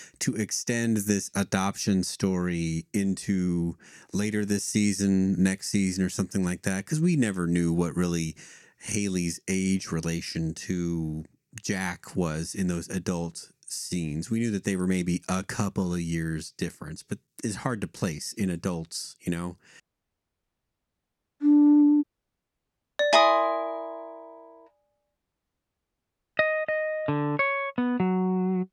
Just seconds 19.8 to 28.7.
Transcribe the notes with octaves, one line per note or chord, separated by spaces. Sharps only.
D4
D5
E4 A#4 G#5 C6 D#6
D#5
D#5
D3
C#5
B3
F#3